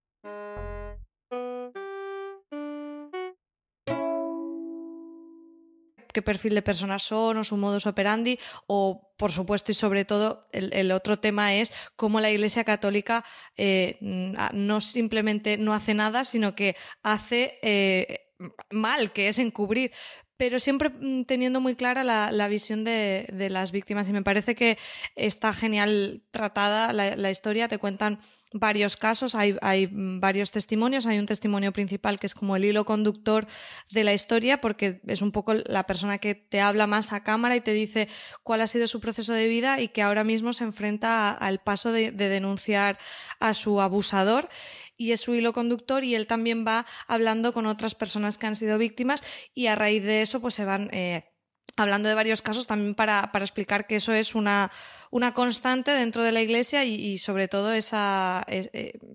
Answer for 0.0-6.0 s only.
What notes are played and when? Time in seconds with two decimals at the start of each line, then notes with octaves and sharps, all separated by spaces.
0.25 G#3
0.57 F1
1.31 B3
1.76 G4
2.52 D4
3.13 F#4
3.87 C#4 E4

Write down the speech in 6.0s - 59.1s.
perfil de personas son o su modus operandi o por supuesto y sobre todo el, otro tema es cómo la Iglesia Católica eh, no simplemente no hace nada sino que hace eh, mal, que es encubrir pero siempre mm, teniendo muy clara la, visión de, las víctimas. Y me parece que está genial tratada la, historia. Te cuentan varios casos, hay, hay, varios testimonios, hay un testimonio principal que es como el hilo conductor de la historia porque es un poco la persona que te habla más a cámara y te dice cuál ha sido su proceso de vida y que ahora mismo se enfrenta al paso de denunciar a su abusador y es su hilo conductor y él también va hablando con otras personas que han sido víctimas y a raíz de eso pues se van eh, hablando de varios casos también para, para, explicar que eso es una, una constante dentro de la iglesia y, sobre todo esa, eh,